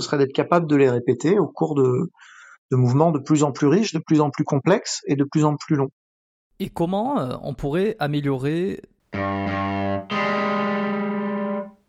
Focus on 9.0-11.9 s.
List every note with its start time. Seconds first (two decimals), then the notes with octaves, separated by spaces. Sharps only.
9.14 G2
9.47 G2
10.11 G3 G#3